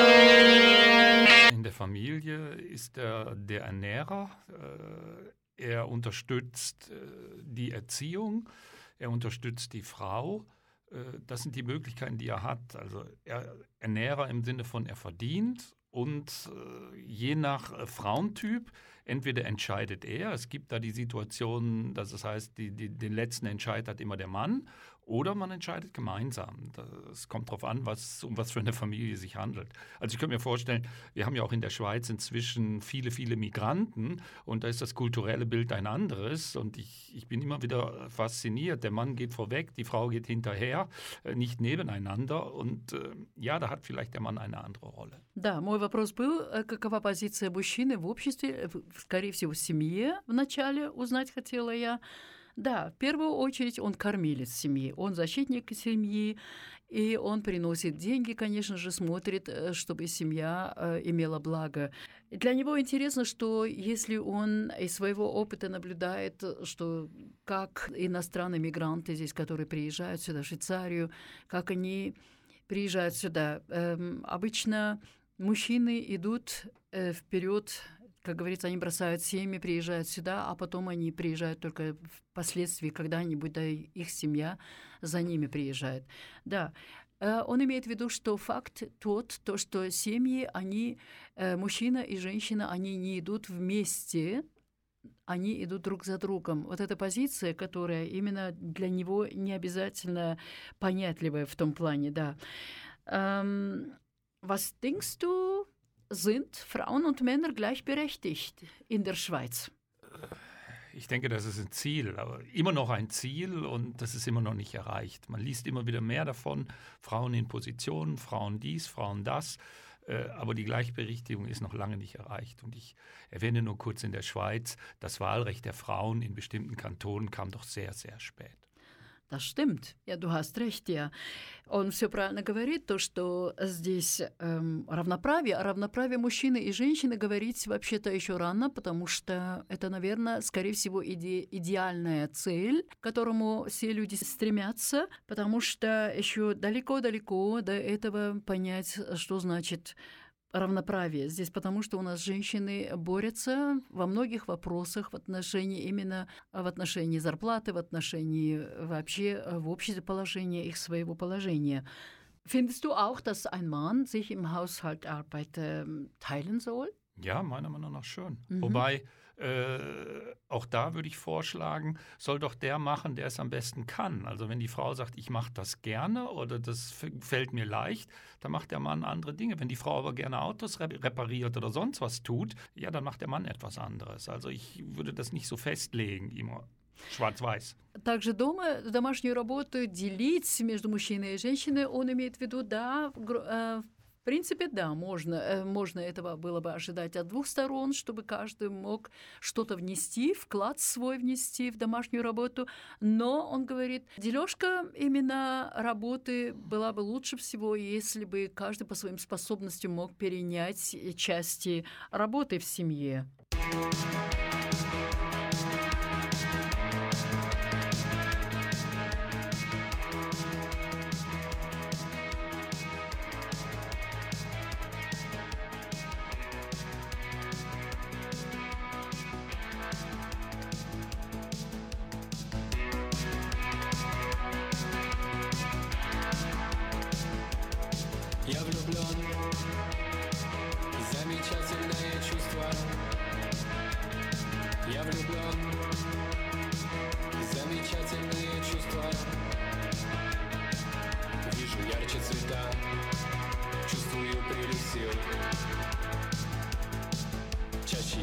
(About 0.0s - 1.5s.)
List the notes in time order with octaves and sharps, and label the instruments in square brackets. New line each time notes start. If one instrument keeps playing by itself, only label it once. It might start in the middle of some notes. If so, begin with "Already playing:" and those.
Already playing: [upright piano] G#3 B3 [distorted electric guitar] A#3
[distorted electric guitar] G#3
A#3